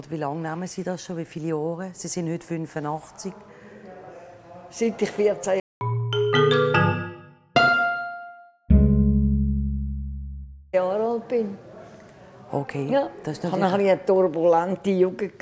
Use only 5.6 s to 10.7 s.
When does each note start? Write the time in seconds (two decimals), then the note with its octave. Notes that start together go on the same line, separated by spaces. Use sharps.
5.81 A#2
6.13 G#4
6.33 D3 B3 G#4 A4
6.51 B4 D6 F6
6.74 G#2 D3 F3 F4 G#5 G#6
7.56 F5
8.70 C#2 G3 G#3